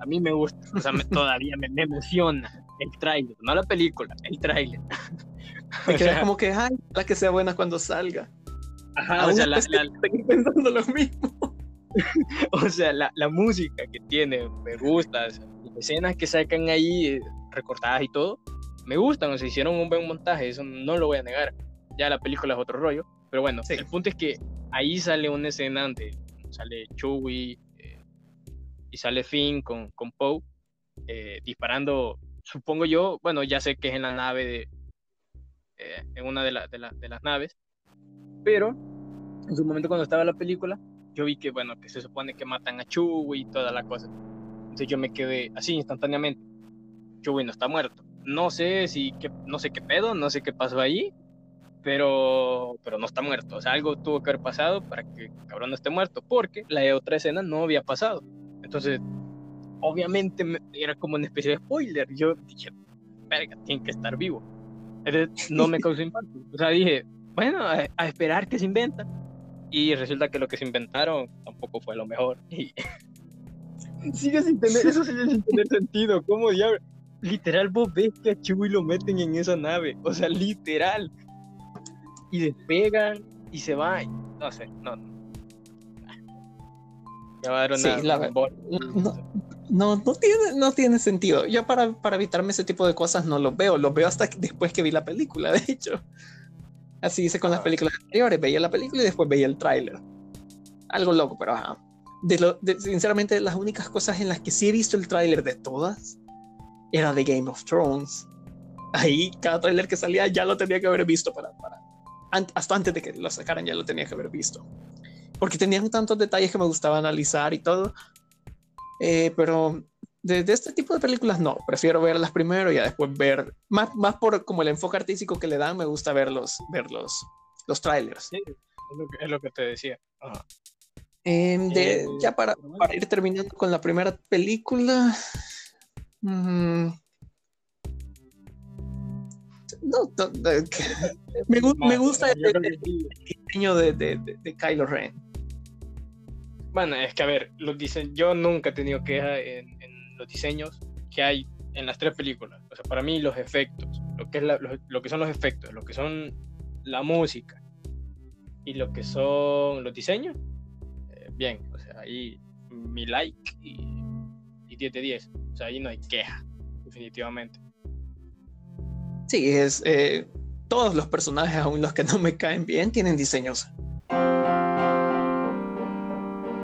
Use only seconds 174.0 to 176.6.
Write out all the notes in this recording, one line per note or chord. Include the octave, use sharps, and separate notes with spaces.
F3 C4 G4 C5 F5
F3 C4 G4 C5 F5
F3 C4 G4 C5 F5
F3 C4 G4 C5 F5
G3 A#3 D4
G3 A#3 D4
G3 A#3 D4
G3 A#3 D4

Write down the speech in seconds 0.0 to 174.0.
a mí me gusta, o sea, todavía me, emociona el tráiler, no la película, el tráiler. Me queda como que, ay, la que sea buena cuando salga. Ajá, o sea, la, pensando lo mismo. o sea, la, la, música que tiene me gusta, las escenas que sacan ahí recortadas y todo, me gustan, o sea, hicieron un buen montaje, eso no lo voy a negar. Ya la película es otro rollo, pero bueno, el punto es que ahí sale una escena donde sale Chewie eh, y sale Finn con, con Poe eh, disparando, supongo yo, bueno, ya sé que es en la nave de, eh, en una de, de, de las naves, pero en su momento cuando estaba la película, yo vi que, bueno, que se supone que matan a Chewie y toda la cosa. Entonces yo me quedé así instantáneamente. Chewie no está muerto. No sé si, que, no sé qué pedo, no sé qué pasó ahí, pero, pero no está muerto. O sea, algo tuvo que haber pasado para que el cabrón no esté muerto, porque la otra escena no había pasado. Entonces, obviamente era como una especie de spoiler. Yo dije, verga, tiene que estar vivo. Entonces, no me causó impacto. O sea, dije, bueno, a, esperar que se inventa. Y resulta que lo que se inventaron tampoco fue lo mejor. Y sigue sin tener, eso sigue sin tener sentido. ¿Cómo diablo? Literal, vos ves que a Chewie lo meten en esa nave. O sea, literal. Y despegan y se va. No sé, no. Ya va a dar una, no, no, tiene, no tiene sentido. Yo para, para evitarme ese tipo de cosas no lo veo. Lo veo hasta después que vi la película, de hecho. Así hice con las ah. películas anteriores. Veía la película y después veía el tráiler. Algo loco, pero ajá. De lo, sinceramente, las únicas cosas en las que sí he visto el tráiler de todas era de Game of Thrones. Ahí, cada tráiler que salía ya lo tenía que haber visto para, para hasta antes de que lo sacaran ya lo tenía que haber visto. Porque tenían tantos detalles que me gustaba analizar y todo. Eh, pero de, este tipo de películas no, prefiero verlas primero y después ver, más, más por como el enfoque artístico que le dan, me gusta ver los, ver los, trailers. es, lo que, te decía. Em, eh, ya para, ir terminando con la primera película. Mm, no, me, me, gusta el, diseño de, de, de Kylo Ren. Bueno, es que a ver, los dicen, yo nunca he tenido queja en, diseños que hay en las tres películas. O sea, para mí los efectos, lo que, es lo, que son los efectos, lo que son la música y lo que son los diseños, eh, bien, o sea, ahí mi like y, y 10 de 10. O sea, ahí no hay queja, definitivamente. Sí, es eh, todos los personajes, aún los que no me caen bien, tienen diseños